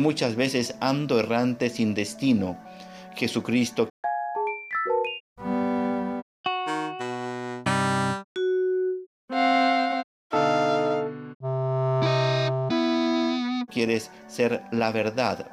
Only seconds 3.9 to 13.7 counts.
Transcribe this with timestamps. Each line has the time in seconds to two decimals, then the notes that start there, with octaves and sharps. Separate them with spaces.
4.04 F5 G#5 G#6
4.35 G#4 A5
4.47 D7
4.71 E6 A6 B6
4.86 F#4 A#4 B4 A5
5.05 D#7 F7
5.41 G3 B3
6.46 F#4
6.67 D#3
7.00 B2
7.66 G2 C3 G3 D#4
8.36 F#4
9.32 C4 F5 F#5
10.33 B2 D3 D#4 A4 F5
11.41 C3
12.03 E4 D#5
12.70 B3 E4